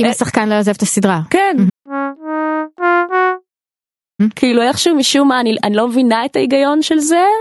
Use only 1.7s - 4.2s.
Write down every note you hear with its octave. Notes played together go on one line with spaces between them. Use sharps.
C#4
D#4
F4
F#4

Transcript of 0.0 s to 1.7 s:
אם אה, השחקן לא עוזב את הסדרה. כן,